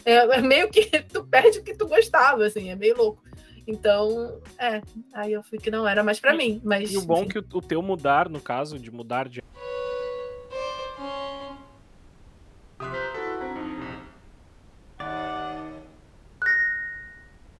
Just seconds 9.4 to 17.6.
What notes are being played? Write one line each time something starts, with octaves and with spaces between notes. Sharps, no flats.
B4 C#5
C5 D5
C#4 C6
C3 F3 G4 E5 C6 D#6 F#6
F4 B4 C5 A#5
E4 F#4 A4 B4
C4 D4 E4 A#5
F2 D#4
A#1 F2 C3
D#2 D5 F#5
F#6 A#6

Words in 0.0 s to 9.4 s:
É, é, meio que tu perde o que tu gostava, assim, é meio louco. Então, é, aí eu fui que não era mais para mim. Mas, e o bom é que o, o teu mudar, no caso, de mudar de